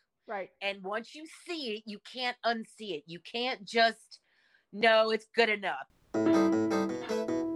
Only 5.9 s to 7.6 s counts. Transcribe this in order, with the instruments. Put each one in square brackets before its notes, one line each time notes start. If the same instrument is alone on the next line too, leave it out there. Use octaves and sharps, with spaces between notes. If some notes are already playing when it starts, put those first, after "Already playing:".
[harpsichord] A2 [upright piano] E4
[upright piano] E4
[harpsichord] G3 D#4 A4 C5
A2
G3 D#4 A4 C5
B2
A3 E4 B4 E5
[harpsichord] B2 [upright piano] E4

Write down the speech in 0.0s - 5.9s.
right. And once you see it, you can't unsee it. You can't just no, it's good enough.